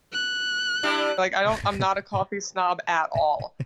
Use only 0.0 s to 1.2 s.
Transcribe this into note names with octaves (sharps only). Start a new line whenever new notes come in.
F#6
G3 D4 E4